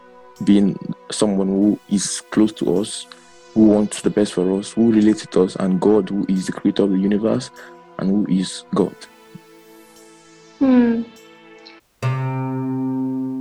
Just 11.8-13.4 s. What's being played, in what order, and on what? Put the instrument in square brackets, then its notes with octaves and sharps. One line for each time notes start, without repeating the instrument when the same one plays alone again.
[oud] C3